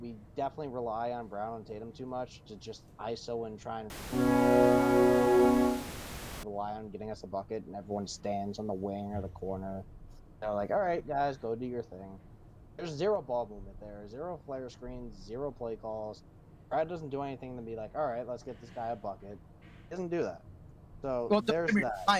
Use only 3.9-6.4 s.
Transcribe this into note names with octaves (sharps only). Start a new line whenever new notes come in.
B2 C#4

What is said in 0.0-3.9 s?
We definitely rely on Brown and Tatum too much to just ISO and try and